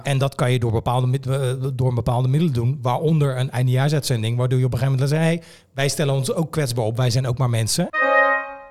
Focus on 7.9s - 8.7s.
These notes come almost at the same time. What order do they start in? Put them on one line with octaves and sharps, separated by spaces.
D#5 C5 C#4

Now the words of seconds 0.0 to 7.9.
En dat kan je door bepaalde, eh, door bepaalde middelen doen, waaronder een eindejaarsuitzending, waardoor je op een gegeven moment zegt, hey, wij stellen ons ook kwetsbaar op, wij zijn ook maar mensen.